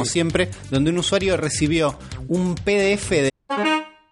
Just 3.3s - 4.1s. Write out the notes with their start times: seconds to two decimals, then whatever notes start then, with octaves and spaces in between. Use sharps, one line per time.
3.51 C#4
3.57 G#3
3.63 D#4